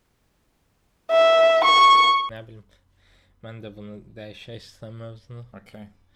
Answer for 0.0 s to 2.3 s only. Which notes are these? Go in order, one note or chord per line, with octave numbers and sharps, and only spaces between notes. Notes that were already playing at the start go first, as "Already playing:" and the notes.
E5
C#6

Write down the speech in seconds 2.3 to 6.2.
nə bilim mən də bunu dəyişək istəyirəm mövzunu. Okay.